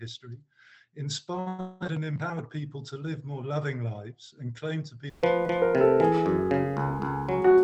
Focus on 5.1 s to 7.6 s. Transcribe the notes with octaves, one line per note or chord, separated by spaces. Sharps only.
F3 B4
F3
A#4
C3
A4
E3 G#4
F#2
C#3
C#2
C#2
F#3
F#4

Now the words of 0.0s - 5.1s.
history, inspired and empowered people to live more loving lives, and claimed to be